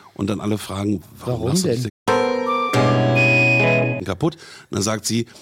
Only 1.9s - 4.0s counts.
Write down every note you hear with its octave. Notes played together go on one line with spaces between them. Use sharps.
B3 A4 A#4 C5
D6
G2 B2 G#3 C#4 E4
D#7
E3 G#3